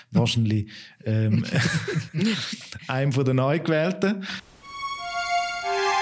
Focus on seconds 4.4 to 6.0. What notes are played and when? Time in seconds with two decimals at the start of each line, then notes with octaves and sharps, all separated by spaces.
4.61 C#6
4.97 F5 C#7
5.61 G4 G#5 A5 C6 C7